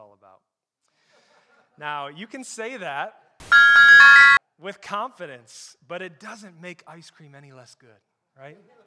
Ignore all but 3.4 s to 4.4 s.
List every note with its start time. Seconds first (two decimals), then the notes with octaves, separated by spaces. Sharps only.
3.52 F6 G#6
3.76 F6 G#6
3.89 G#6
4.00 C#6 A6
4.16 B6